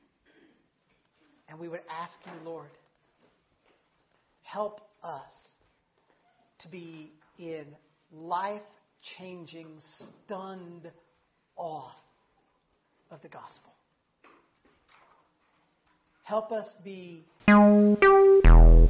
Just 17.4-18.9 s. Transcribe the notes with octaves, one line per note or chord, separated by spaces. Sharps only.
G#3
G4
E1